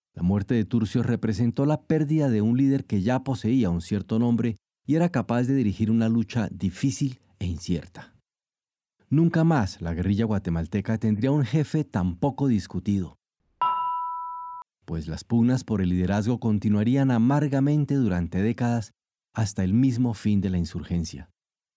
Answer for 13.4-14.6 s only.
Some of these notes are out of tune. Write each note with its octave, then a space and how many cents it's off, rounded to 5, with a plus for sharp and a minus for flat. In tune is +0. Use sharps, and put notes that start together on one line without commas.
B5 +0 E6 +0